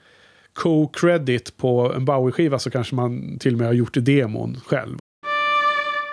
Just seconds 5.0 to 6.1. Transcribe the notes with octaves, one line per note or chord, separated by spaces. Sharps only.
D5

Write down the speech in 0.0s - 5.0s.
co-credit på en Bowie-skiva så kanske man till och med har gjort demon själv.